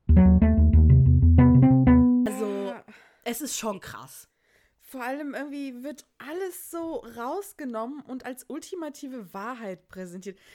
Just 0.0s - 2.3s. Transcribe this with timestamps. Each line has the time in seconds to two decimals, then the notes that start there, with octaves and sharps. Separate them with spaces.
0.09 D#2
0.17 F#3
0.25 D#2
0.42 D#2 A3
0.57 D#2
0.73 D#2
0.90 C3
1.06 E2
1.22 E2
1.38 C3 B3
1.54 C3
1.62 C4
1.70 C3
1.87 D#2 B3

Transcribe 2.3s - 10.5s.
also, es ist schon krass. Vor allem irgendwie wird alles so rausgenommen und als ultimative Wahrheit präsentiert.